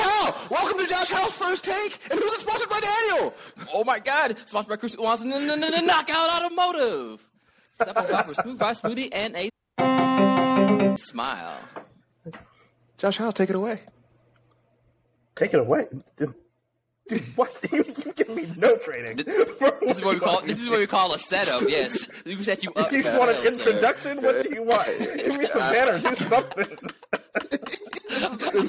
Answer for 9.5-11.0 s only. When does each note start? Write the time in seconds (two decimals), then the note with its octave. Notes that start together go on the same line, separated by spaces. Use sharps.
9.79 F3 C4
9.98 F3
10.18 G3
10.37 F3
10.56 G3
10.68 G#3
10.80 G3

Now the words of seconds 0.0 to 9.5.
Howe. Welcome to Josh Howe's first take, and who's it sponsored by Daniel? Oh my God! Sponsored by Cruise Wants Knockout Automotive. Step on smooth fry smoothie and a